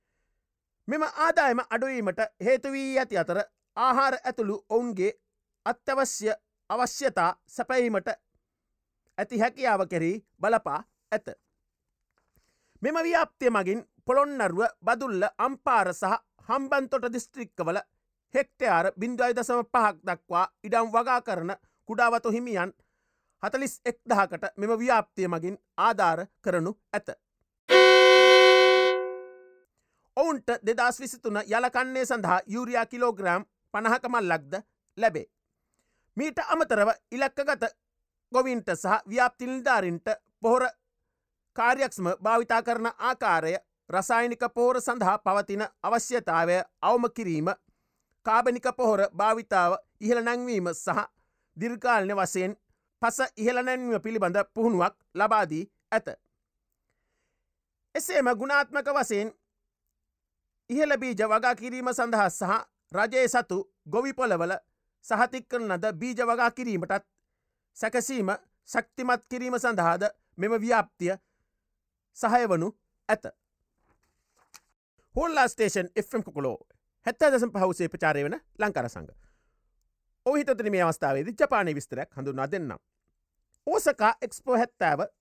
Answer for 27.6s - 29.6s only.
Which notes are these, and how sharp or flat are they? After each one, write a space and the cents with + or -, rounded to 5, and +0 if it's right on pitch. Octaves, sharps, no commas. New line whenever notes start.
F#4 +15 C5 -35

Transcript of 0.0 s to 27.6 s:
මෙම ආදායම අඩුවීමට හේතුවී ඇති අතර ආහාර ඇතුළු ඔවුන්ගේ අත්‍යවශ්‍ය අවශ්‍යතා සැපැීමට ඇති හැකියාව කෙරී බලපා ඇත. මෙම ව්‍යාප්තිය මගින් පොළොන්නරුව බදුල්ල අම්පාර සහ හම්බන්තොට දිස්ත්‍රික්කවල හෙක්ටයාර බින්දුවයි දසම පහක් දක්වා ඉඩම් වගා කරන කුඩාවතු හිමියන් හතලිස් එක්දහකට මෙම ව්‍යාප්තිය මගින් ආධාර කරනු ඇත.